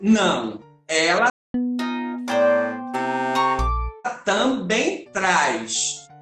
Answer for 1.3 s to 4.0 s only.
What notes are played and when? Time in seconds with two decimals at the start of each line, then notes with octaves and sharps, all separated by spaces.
1.54 B3
1.79 D#4 F4 G#5
2.28 A2 D4 A#4 C5 D5 G5 D6
2.94 C3 A#3 D#4 E4
3.35 A4 A#5 C#6
3.59 A#1 D6